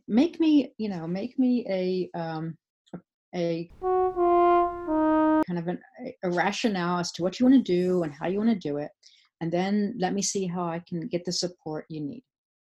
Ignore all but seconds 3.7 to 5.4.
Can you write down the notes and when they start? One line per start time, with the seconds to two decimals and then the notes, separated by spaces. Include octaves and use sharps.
3.83 F#4
4.17 F4
4.88 D#4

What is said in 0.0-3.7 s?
make me, you know, make me a um, a